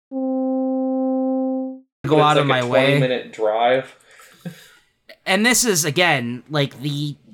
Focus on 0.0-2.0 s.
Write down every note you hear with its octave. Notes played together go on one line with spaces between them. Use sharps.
C4